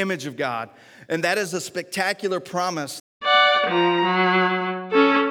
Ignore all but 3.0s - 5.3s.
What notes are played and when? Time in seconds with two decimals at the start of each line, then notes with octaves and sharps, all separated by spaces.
3.23 D5 F#5
3.66 F3 A#5
4.04 F#3
4.91 C#4 A4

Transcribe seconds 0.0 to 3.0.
image of God. And that is a spectacular promise